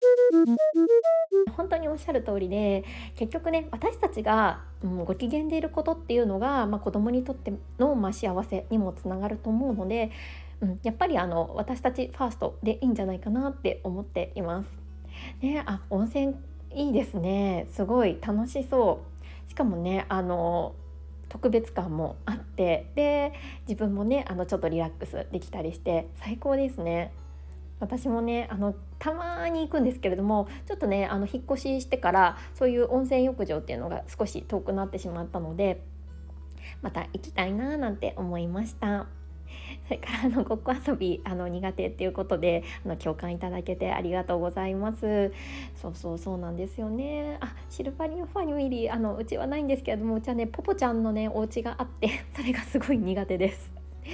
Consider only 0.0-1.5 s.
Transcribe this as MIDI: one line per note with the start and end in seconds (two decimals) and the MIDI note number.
0.02 0.14 71
0.17 0.31 71
0.32 0.44 64
0.46 0.57 58
0.58 0.70 75
0.74 0.87 64
0.88 0.98 70
1.04 1.23 76
1.32 1.42 67